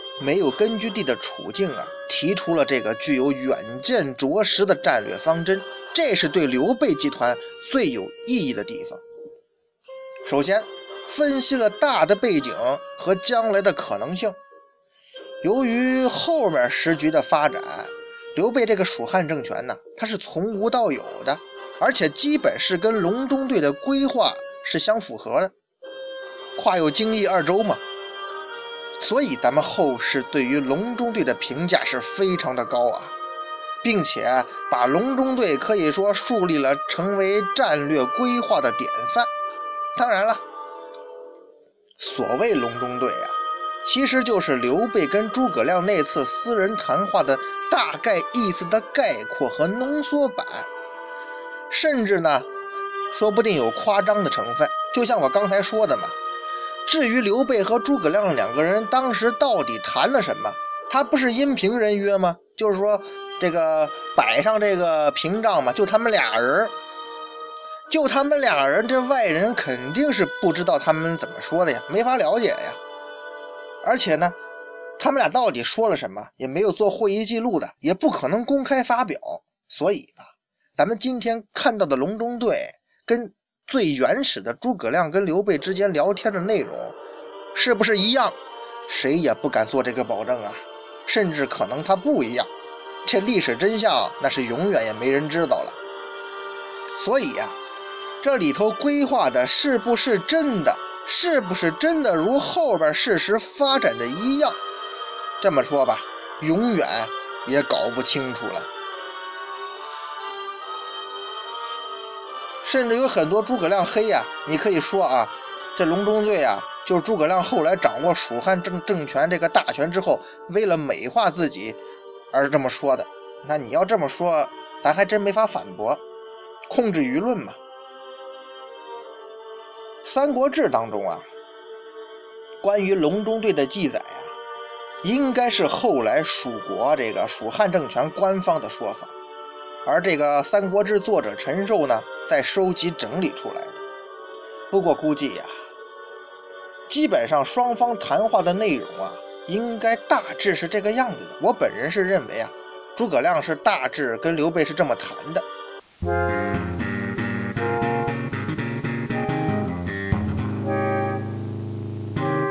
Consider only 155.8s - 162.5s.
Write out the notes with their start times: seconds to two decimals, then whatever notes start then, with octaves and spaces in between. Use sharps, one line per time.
156.02 F2 F4 G#4 C5 F5
156.28 G2
156.54 F2 G#2
156.79 G2 A#2
157.17 G2 A#2
157.56 G#2 C3 F4 A#4 F5 G#5
157.81 A#2 C#3
158.07 A#2 C#3
158.32 G#2 C3
158.48 D#3
158.58 A#2 C#3
158.84 A#2 C#3
159.09 A#2 C#3 G#4 D#5 G5
159.29 C3 D#3
159.48 G#2 C3
159.68 F2
159.86 G2
160.12 F2 G#2
160.28 C#3
160.37 G#2 C3
160.63 D#4 G4 C#5 G5
162.16 C3 D#3 G4 C#5 G5 C6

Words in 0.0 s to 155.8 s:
没有根据地的处境啊，提出了这个具有远见卓识的战略方针，这是对刘备集团最有意义的地方。首先，分析了大的背景和将来的可能性。由于后面时局的发展，刘备这个蜀汉政权呢，它是从无到有的，而且基本是跟隆中对的规划是相符合的，跨有荆益二州嘛。所以咱们后世对于隆中对的评价是非常的高啊，并且把隆中对可以说树立了成为战略规划的典范。当然了，所谓隆中对啊，其实就是刘备跟诸葛亮那次私人谈话的大概意思的概括和浓缩版，甚至呢，说不定有夸张的成分。就像我刚才说的嘛，至于刘备和诸葛亮两个人当时到底谈了什么，他不是阴平人约吗？就是说这个摆上这个屏障嘛，就他们俩人。就他们俩人，这外人肯定是不知道他们怎么说的呀，没法了解呀。而且呢，他们俩到底说了什么，也没有做会议记录的，也不可能公开发表。所以呢，咱们今天看到的隆中对，跟最原始的诸葛亮跟刘备之间聊天的内容，是不是一样？谁也不敢做这个保证啊。甚至可能他不一样。这历史真相，那是永远也没人知道了。所以呀。这里头规划的是不是真的？是不是真的如后边事实发展的一样？这么说吧，永远也搞不清楚了。甚至有很多诸葛亮黑呀，你可以说啊，这隆中对啊，就是诸葛亮后来掌握蜀汉政政权这个大权之后，为了美化自己而这么说的。那你要这么说，咱还真没法反驳，控制舆论嘛。《三国志》当中啊，关于隆中对的记载啊，应该是后来蜀国这个蜀汉政权官方的说法，而这个《三国志》作者陈寿呢，在收集整理出来的。不过估计呀，基本上双方谈话的内容啊，应该大致是这个样子的。我本人是认为啊，诸葛亮是大致跟刘备是这么谈的，